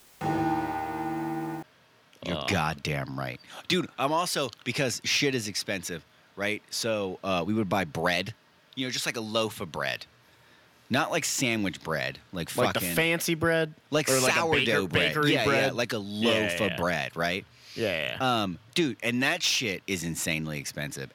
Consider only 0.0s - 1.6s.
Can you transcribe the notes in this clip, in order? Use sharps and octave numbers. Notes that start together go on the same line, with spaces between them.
D#2 A2 D#3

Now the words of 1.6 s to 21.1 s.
You're Uh. goddamn right, dude. I'm also because shit is expensive, right? So uh, we would buy bread You know, just like a loaf of bread. Not like sandwich bread, like Like fucking the fancy bread, like Or sourdough a baker- bread. bakery yeah, bread, yeah, like a Yeah, loaf yeah, of bread, right? Yeah, yeah. Um, dude, and that shit is insanely expensive.